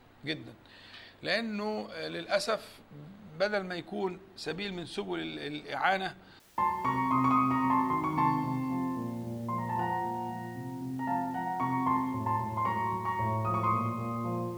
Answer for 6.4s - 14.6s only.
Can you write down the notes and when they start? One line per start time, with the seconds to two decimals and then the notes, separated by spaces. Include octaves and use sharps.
6.58 F#3 A5 C6
6.84 C3 A#5 C#6
7.11 C3 C6 D#6
7.24 C#6
7.30 C6 D#6
7.38 C3
7.51 A#5 C#6
7.64 F#3
7.70 A5 C6
7.90 D#3 C6
8.04 C#6
8.16 C3 A5 C6
8.44 C3
8.69 F3
8.96 A#2
9.23 A#2
9.48 F3 C6
9.58 A#5
9.69 A5
9.76 F3 F#5 A#5
10.02 A#2
10.28 F3
10.55 C3
10.81 C3
10.99 A#5
11.07 F3 F5 A5
11.34 F3 F#5 A#5
11.60 C3 A#5 C#6
11.86 F#3 A5 C6
12.13 A2
12.26 A5 C6
12.39 A2
12.57 C6
12.65 F#3 A#5 C#6
12.92 F#3
13.05 A#5 C#6
13.19 A2
13.45 F3 D#6
13.54 C#6
13.63 C6 D#6
13.72 A#2
13.98 A#2
14.24 F3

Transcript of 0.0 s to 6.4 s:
جدا. لأنه آه، للأسف بدل ما يكون سبيل من سبل الإعانة